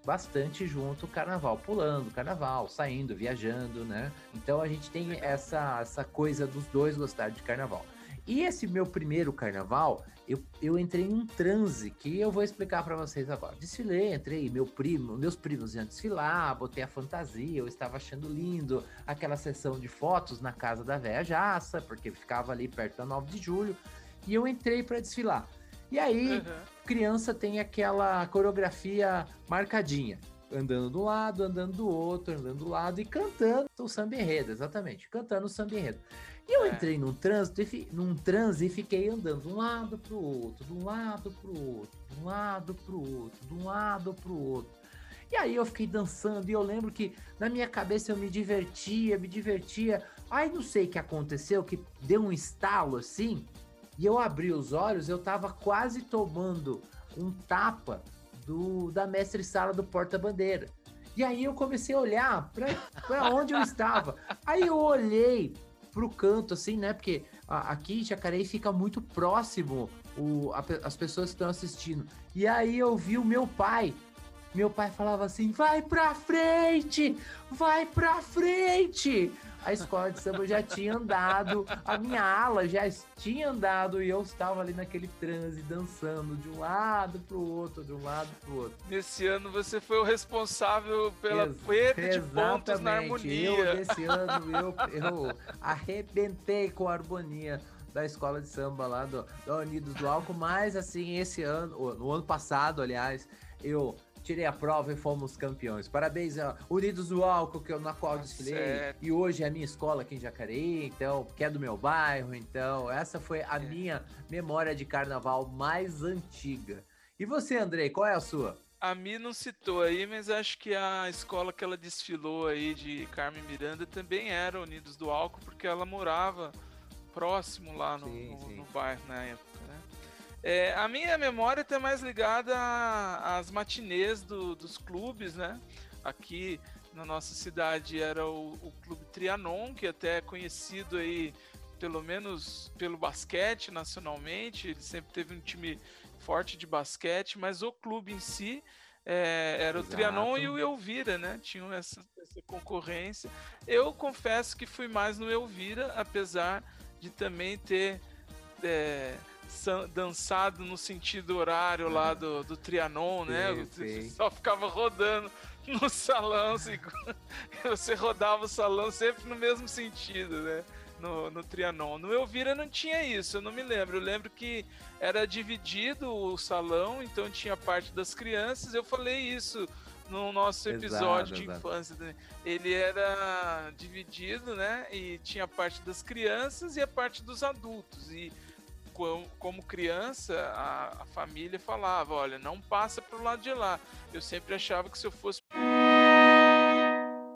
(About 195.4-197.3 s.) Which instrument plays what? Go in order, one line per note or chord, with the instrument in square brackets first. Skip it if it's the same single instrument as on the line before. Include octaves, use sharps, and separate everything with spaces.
[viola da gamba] B3 D#4